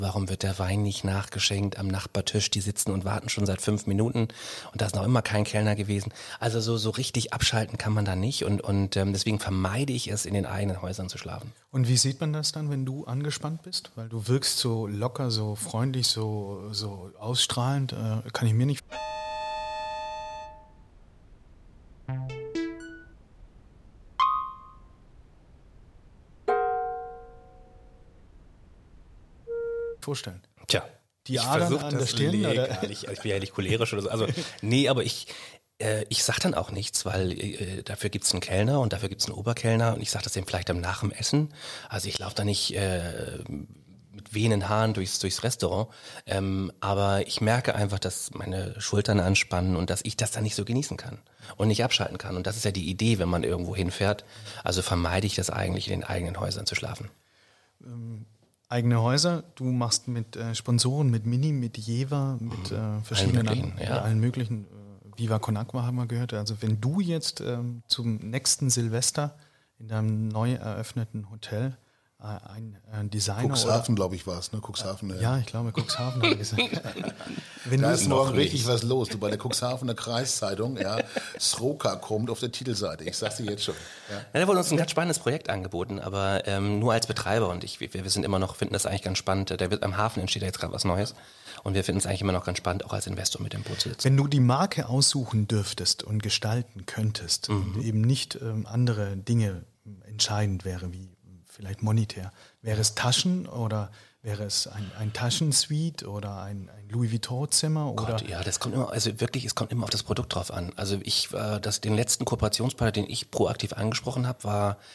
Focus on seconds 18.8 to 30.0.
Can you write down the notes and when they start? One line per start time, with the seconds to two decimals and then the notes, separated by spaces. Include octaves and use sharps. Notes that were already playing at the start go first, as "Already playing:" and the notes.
18.90 D#5 A5
22.09 C3
22.29 A4
22.55 E4
22.80 F#6
24.20 C6 C#6 D#6
26.48 G#4 A#4 C5 F#5
29.47 A#4